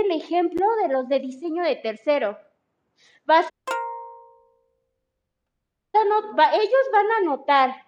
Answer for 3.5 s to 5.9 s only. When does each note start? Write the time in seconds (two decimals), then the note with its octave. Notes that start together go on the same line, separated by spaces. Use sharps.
3.67 A#4 C5